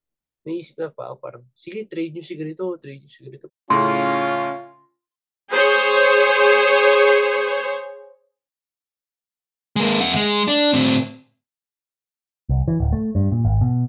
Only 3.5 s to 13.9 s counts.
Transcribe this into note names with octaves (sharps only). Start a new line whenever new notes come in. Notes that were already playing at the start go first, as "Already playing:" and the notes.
A2 C#3 C#4 F4 C6
G#4 C5 C#5
G#3 A#3
F2 F#5
G#3
D4
A2 C4
C2
E3
D1
A3
G2
A#2
G#1
B2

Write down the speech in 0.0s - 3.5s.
naisip na pa ako, parang, sige, trade nyo si ganito, trade nyo si ganito.